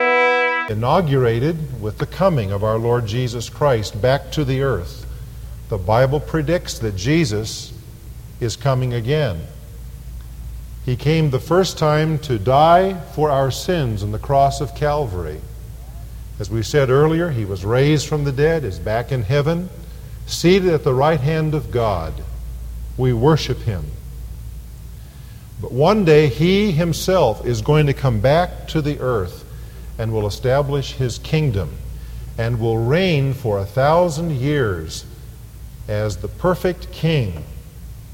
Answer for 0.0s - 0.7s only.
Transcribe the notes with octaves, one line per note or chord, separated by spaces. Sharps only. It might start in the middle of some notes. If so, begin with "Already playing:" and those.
Already playing: B3 E4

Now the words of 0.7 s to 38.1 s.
inaugurated with the coming of our Lord Jesus Christ back to the earth. The Bible predicts that Jesus is coming again. He came the first time to die for our sins on the cross of Calvary. As we said earlier, he was raised from the dead, is back in heaven, seated at the right hand of God. We worship him. But one day he himself is going to come back to the earth and will establish his kingdom and will reign for a thousand years as the perfect king,